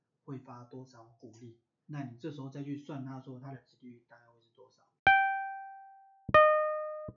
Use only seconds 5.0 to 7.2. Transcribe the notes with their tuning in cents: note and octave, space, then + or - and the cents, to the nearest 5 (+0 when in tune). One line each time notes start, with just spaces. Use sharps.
G5 -10
D#5 -25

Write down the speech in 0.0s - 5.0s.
会发多少股利，那你这时候再去算它说它的殖利率大概会是多少。